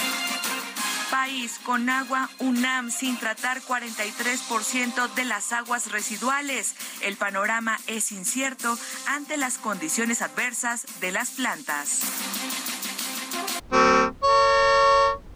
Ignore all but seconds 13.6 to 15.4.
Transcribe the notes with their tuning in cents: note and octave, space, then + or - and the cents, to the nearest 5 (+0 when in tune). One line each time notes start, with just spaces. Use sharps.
F#3 +20 A3 +45 C4 -15
A#4 -40 C#5 +0